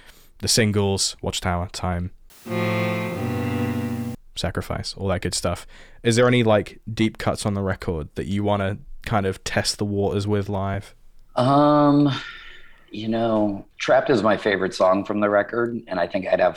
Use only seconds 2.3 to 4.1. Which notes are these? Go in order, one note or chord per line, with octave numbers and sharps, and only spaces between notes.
A2 F3 F#3
G2 B2 A#3